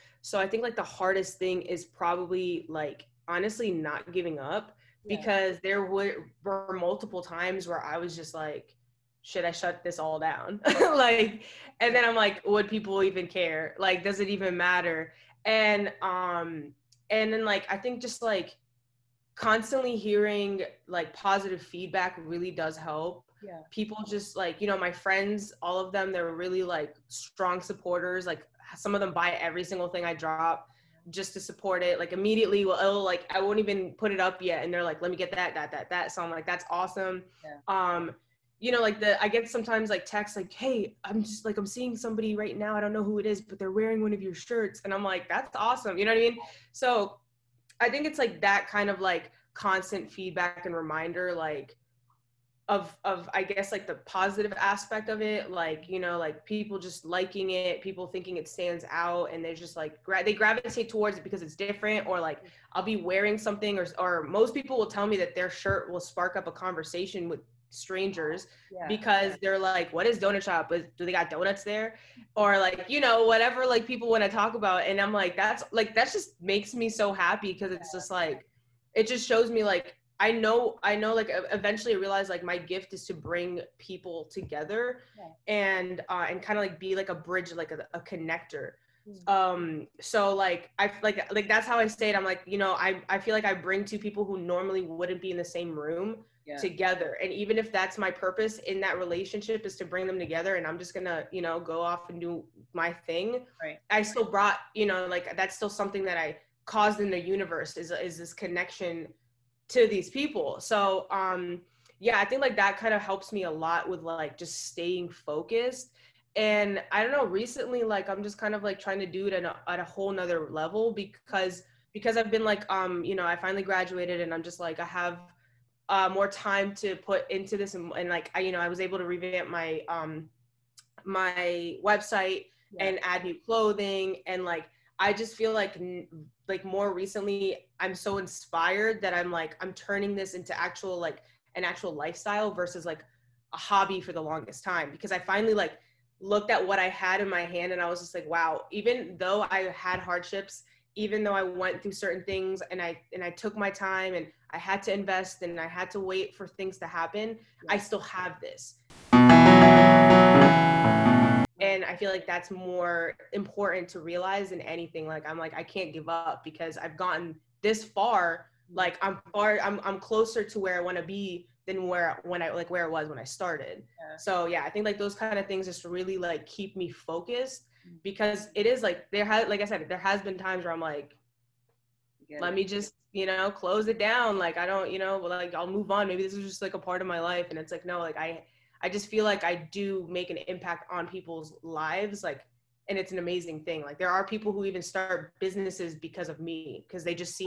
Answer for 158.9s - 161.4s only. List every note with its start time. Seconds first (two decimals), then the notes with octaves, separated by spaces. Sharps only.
159.13 B2
159.29 E3
159.46 F#3
159.61 E3
159.77 F#3
160.10 F#3
160.35 C#3
160.41 E3
160.84 A2
161.05 B2
161.23 B2